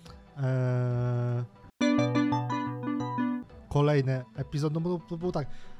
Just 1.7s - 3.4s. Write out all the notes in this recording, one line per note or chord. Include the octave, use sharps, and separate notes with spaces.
B3 D4 D5
B2 D5
B3 D4 D5
B2 A5
B3 D4 B5
B2
B3 D4
B2 B5
B3 D4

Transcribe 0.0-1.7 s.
e,